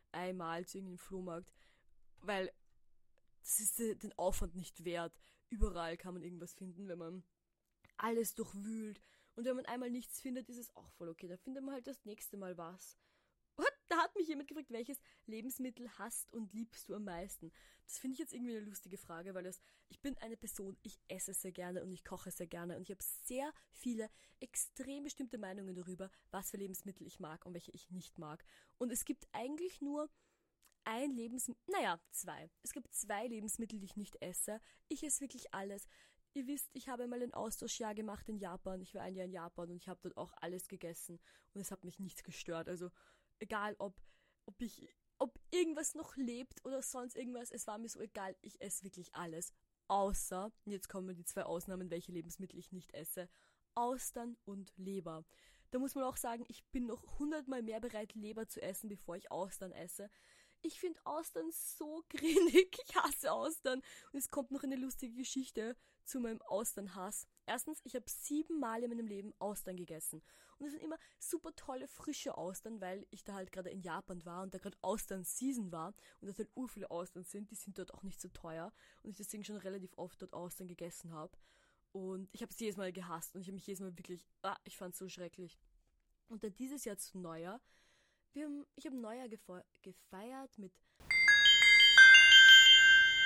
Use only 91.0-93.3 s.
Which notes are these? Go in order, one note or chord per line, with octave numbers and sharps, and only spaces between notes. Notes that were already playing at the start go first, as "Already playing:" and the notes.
C7
G#6
G7
C7
G7
G6
F7
G7
G7
G7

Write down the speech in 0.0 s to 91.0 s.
einmal zu irgendeinem Flohmarkt, weil das ist den Aufwand nicht wert. Überall kann man irgendwas finden, wenn man alles durchwühlt. Und wenn man einmal nichts findet, ist es auch voll okay. Da findet man halt das nächste Mal was. Da hat mich jemand gefragt, welches Lebensmittel hast und liebst du am meisten? Das finde ich jetzt irgendwie eine lustige Frage, weil das, ich bin eine Person, ich esse sehr gerne und ich koche sehr gerne und ich habe sehr viele extrem bestimmte Meinungen darüber, was für Lebensmittel ich mag und welche ich nicht mag. Und es gibt eigentlich nur ein Lebensmittel, naja, zwei. Es gibt zwei Lebensmittel, die ich nicht esse. Ich esse wirklich alles. Ihr wisst, ich habe mal ein Austauschjahr gemacht in Japan. Ich war ein Jahr in Japan und ich habe dort auch alles gegessen und es hat mich nichts gestört. Also egal ob, ob ich, ob irgendwas noch lebt oder sonst irgendwas, es war mir so egal, ich esse wirklich alles. Außer, jetzt kommen die zwei Ausnahmen, welche Lebensmittel ich nicht esse. Austern und Leber. Da muss man auch sagen, ich bin noch hundertmal mehr bereit, Leber zu essen, bevor ich Austern esse. Ich finde Austern so grinig. Ich hasse Austern. Und es kommt noch eine lustige Geschichte zu meinem Austernhass. Erstens, ich habe siebenmal in meinem Leben Austern gegessen. Und es sind immer super tolle, frische Austern, weil ich da halt gerade in Japan war und da gerade Austern-Season war und dass halt ur Austern sind. Die sind dort auch nicht so teuer. Und ich deswegen schon relativ oft dort Austern gegessen habe. Und ich habe es jedes Mal gehasst und ich habe mich jedes Mal wirklich, ah, ich fand es so schrecklich. Und dann dieses Jahr zu Neujahr haben, ich habe Neujahr gefeiert mit